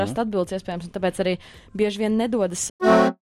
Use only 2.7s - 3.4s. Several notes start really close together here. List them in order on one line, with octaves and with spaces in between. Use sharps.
F#4 A3 C4 F#3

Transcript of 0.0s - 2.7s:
rast atbildes iespējams, un tāpēc arī bieži vien nedodas